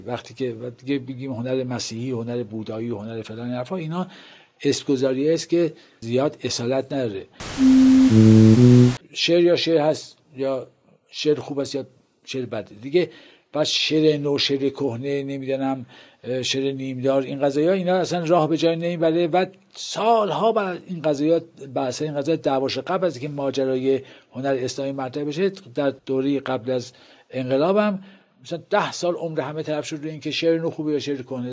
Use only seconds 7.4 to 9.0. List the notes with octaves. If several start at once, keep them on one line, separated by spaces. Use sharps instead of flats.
C4
A2
B2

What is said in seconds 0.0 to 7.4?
وقتی که دیگه بگیم هنر مسیحی هنر بودایی هنر فلان حرفا اینا اسمگذاری است که زیاد اصالت نداره.